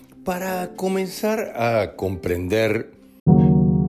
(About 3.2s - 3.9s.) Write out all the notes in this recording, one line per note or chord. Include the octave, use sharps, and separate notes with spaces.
D#2 C#3 F#3 A#3